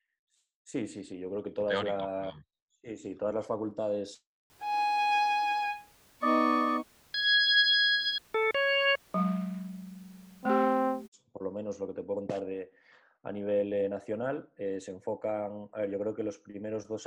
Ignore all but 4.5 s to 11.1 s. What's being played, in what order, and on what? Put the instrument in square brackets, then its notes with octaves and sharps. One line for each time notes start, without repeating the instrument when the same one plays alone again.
[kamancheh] G#5
[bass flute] B3 [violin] D#4 C#6 [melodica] D5 D#5
[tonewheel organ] G#6
A4
C#5
[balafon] F#3 G#3
[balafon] A3 G4 [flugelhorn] C4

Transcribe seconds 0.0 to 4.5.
Sí, sí, sí, yo creo que todas, las, sí, sí, todas las facultades,